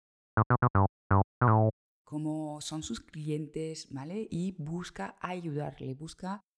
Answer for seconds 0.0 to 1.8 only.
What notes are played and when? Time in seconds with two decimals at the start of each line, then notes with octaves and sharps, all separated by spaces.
0.37 A2
0.50 B2
0.62 B2
0.75 G2
1.11 G2
1.41 B2
1.47 A2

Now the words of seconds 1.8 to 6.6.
cómo son sus clientes, ¿vale? Y busca ayudarle, busca